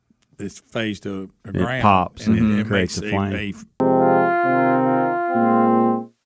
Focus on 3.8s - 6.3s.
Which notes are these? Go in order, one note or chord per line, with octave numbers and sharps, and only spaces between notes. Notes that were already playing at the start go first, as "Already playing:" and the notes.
Already playing: F2 C3 G#3 C4
F4
C3 D#3 C4 D#4
F4
A#2 G#3 C4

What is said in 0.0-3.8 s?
it's phased to a ground. pops and and it, it creates makes a a, flame.